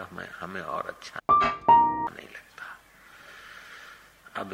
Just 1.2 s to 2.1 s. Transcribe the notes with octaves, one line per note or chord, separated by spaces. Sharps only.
D6
A#5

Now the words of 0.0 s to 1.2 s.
हमें हमें और अच्छा